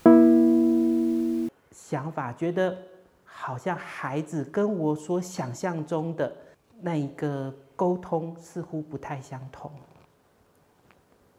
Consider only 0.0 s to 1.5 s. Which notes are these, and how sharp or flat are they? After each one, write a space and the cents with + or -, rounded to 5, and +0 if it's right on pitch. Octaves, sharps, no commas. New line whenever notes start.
A#3 +45 E4 +0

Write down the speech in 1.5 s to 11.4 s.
想法，觉得好像孩子跟我所想象中的那一个沟通似乎不太相同。